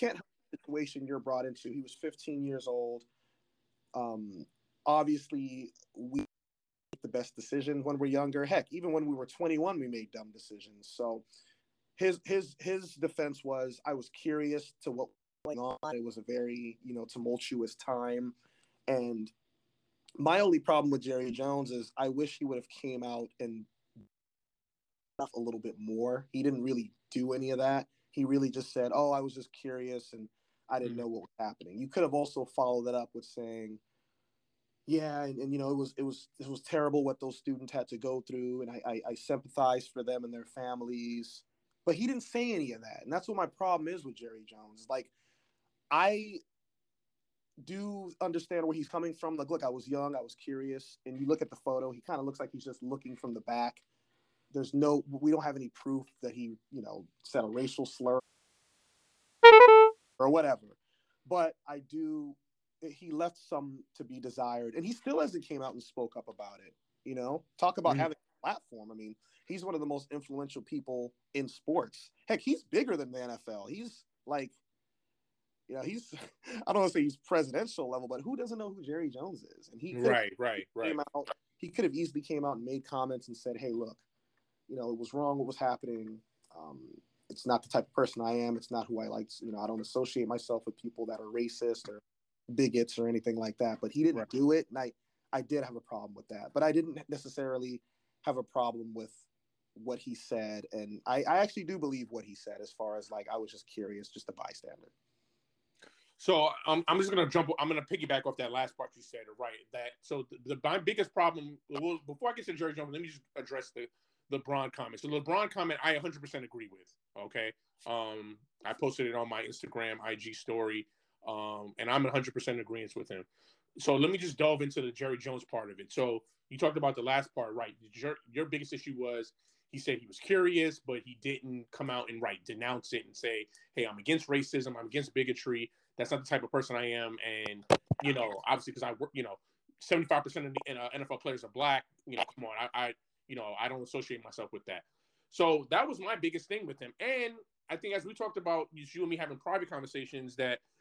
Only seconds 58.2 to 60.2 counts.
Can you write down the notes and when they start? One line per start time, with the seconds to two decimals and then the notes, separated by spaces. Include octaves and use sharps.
59.44 A#4
59.52 A4
59.60 B4
59.68 A4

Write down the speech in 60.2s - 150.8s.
or whatever. But I do, he left some to be desired, and he still hasn't came out and spoke up about it. You know, talk about Mhm. having a platform. I mean, he's one of the most influential people in sports. Heck, he's bigger than the NFL. He's like, you know, he's I don't want to say he's presidential level, but who doesn't know who Jerry Jones is? And he could Right, right, right. came out. He could have easily came out and made comments and said, "Hey, look, you know, it was wrong. What was happening? Um, it's not the type of person I am. It's not who I like. You know, I don't associate myself with people that are racist or bigots or anything like that." But he didn't Right. do it, and I, I did have a problem with that. But I didn't necessarily have a problem with what he said, and I, I actually do believe what he said as far as like I was just curious, just a bystander. So um, I'm just gonna jump. I'm gonna piggyback off that last part you said. Right. That so the, the my biggest problem. Well, before I get to Jerry Jones, let me just address the LeBron comment. So the LeBron comment, I 100% agree with. Okay. Um, I posted it on my Instagram IG story, um, and I'm 100% in agreement with him. So let me just delve into the Jerry Jones part of it. So you talked about the last part, right? Your, your biggest issue was he said he was curious, but he didn't come out and right denounce it and say, "Hey, I'm against racism. I'm against bigotry. That's not the type of person I am." And you know, obviously, because I work, you know, 75 percent of the uh, NFL players are black. You know, come on, I, I, you know, I don't associate myself with that. So that was my biggest thing with him. And I think as we talked about you and me having private conversations that